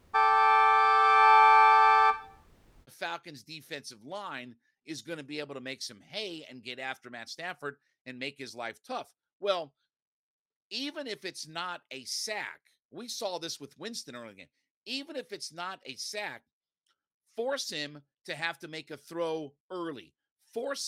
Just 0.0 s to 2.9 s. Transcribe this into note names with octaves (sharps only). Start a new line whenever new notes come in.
A4 G5 A5 D6